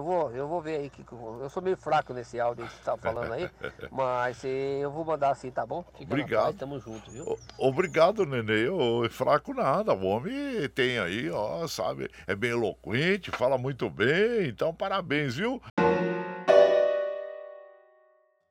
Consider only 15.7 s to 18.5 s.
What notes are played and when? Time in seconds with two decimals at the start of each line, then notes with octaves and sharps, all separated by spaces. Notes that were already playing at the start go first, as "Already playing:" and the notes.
15.78 F3 F#3 A#3
16.48 F#4 G4 B4 D5 D#5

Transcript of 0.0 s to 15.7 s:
vou, eu vou ver aí que eu sou meio fraco nesse áudio que você tá falando aí, mas eu vou mandar assim, tá bom? Fica Obrigado. Paz, tamo junto, viu? O, obrigado, Nenê. Eu, fraco nada. O homem tem aí, ó, sabe, é bem eloquente, fala muito bem. Então, parabéns, viu?